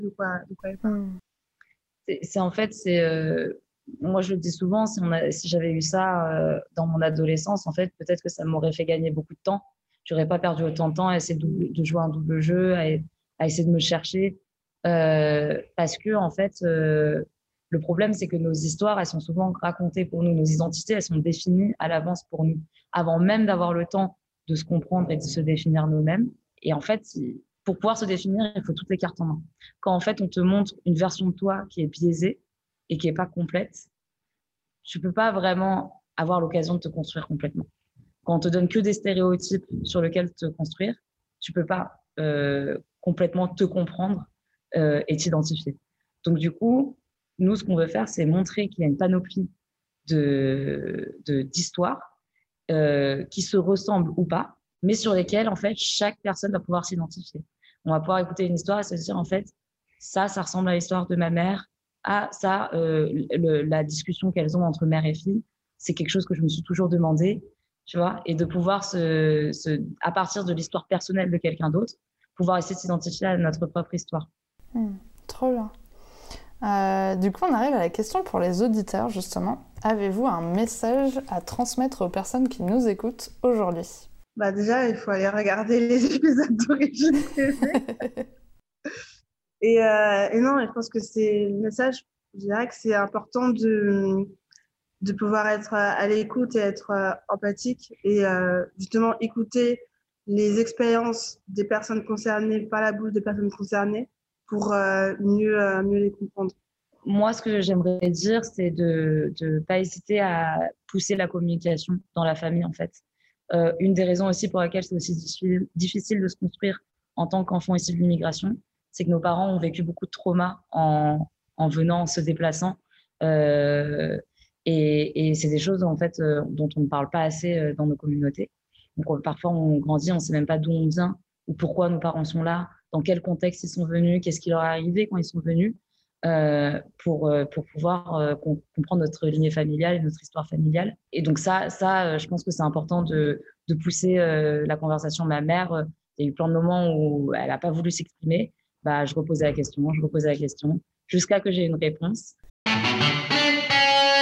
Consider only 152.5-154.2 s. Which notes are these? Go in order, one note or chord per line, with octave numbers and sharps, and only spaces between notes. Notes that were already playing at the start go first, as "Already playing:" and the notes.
A2
B2
D3
C#4
D4
C#4